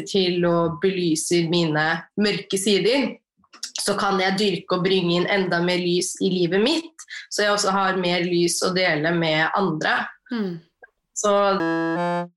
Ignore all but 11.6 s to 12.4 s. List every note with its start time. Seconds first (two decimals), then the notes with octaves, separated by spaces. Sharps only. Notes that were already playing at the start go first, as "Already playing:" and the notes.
Already playing: E3
11.96 F3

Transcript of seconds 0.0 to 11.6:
til og belyser mine mørke sider, så kan jeg dyrke og bringe inn enda mer lys i livet mitt, så jeg også har mer lys å dele med andre. Mm. Så